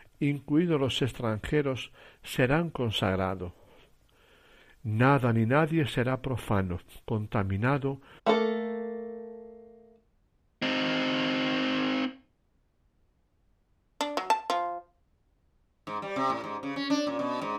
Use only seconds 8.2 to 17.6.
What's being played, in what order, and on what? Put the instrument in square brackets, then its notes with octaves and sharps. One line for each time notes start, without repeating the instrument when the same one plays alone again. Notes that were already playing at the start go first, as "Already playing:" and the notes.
[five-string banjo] A3 A#3 A4
[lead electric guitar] C4 D#4
[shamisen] D4
F#3
A5
F3
[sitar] G#2
G3
C3
A2
G#2
C#3
C#4
D4
A#2
B2
G#2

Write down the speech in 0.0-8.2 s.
incluidos los extranjeros, serán consagrados. Nada ni nadie será profano, contaminado